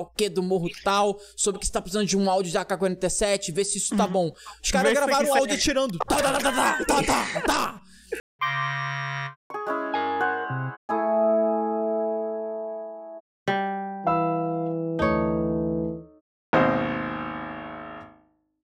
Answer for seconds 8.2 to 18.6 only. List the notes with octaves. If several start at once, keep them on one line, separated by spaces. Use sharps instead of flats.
C#3 C6 D6 G6 A#6
G#4 C#6
G#3 C#4 E4
A#4 G#5
C5 C#5 F#5
C3
A3 E4 G#4
G3
E3 F5 B5 E6
D2 D#4 C#5 A5
G#1 D#2 B2 C4 C5 D#5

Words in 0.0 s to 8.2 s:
o que, do morro tal, sobre que você tá precisando de um áudio de AK-47, vê se isso tá uhum. bom. Os caras gravaram o áudio atirando. Tá, tá, tá, tá, tá, tá, tá.